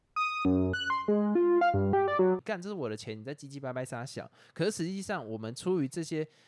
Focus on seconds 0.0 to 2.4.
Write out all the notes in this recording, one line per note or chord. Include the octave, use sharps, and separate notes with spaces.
D#6
F#2
F#6
C6
G#3
F4
F5
G2
G4
D5
F#3